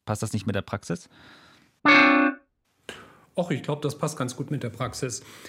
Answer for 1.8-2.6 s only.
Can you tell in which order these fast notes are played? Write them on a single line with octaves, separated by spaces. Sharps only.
D4 C#5 F4 C4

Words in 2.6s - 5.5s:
Och, ich glaube, das passt ganz gut mit der Praxis.